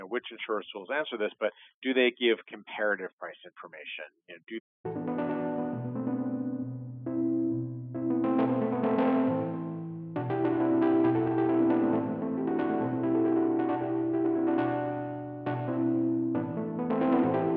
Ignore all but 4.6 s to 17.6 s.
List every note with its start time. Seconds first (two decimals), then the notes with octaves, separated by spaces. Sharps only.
4.85 A2 E3 F#4 A4
4.96 B3 D4
5.08 B3 D4
5.18 D4 F#4
5.29 D4 F#4
5.58 B3
5.73 B2 A3
5.85 B3
5.95 A3 C4
6.07 B3 D4
6.62 B2
7.06 C4 E4
7.51 B2
7.94 C4 E4
8.10 B3
8.24 A3 C4
8.38 B2 A3 C4
8.49 B3
8.62 A3
8.73 B3
8.83 A3 C4
8.98 A3 C4
9.28 A2 E3
10.16 B2 D4 F#4
10.30 E4 G4
10.45 D4 F#4
10.60 C4 E4
10.82 E4 G4
11.04 B2 E4 G4
11.15 F#4 A4
11.26 E4 G4
11.38 E4 G4
11.49 C4 E4
11.59 B3 D4
11.70 B3 D4
11.82 A3 C4
11.93 A2 E3 A3 C4
12.08 A3
12.22 A3 C4
12.37 E4 G4
12.47 D4 F#4
12.59 D4 F#4
12.70 A3
12.81 B2 A3 C4
12.92 C4 E4
13.03 E4 G4
13.15 F#4 A4
13.25 E4 G4
13.36 D4 F#4
13.59 D4 F#4
13.69 B2 D4 F#4
13.81 E4 G4
14.14 E4 G4
14.24 D4 F#4
14.35 C4 E4
14.47 D4 F#4
14.58 B2 D4 F#4
15.46 B2 D4 F#4
15.68 C4 E4
16.35 A2 E3 B3 D4
16.57 A3
16.79 B3
16.90 A3 C4
17.01 C4 E4
17.13 B3 D4
17.23 A2 E3 F#4 A4
17.34 E4 G4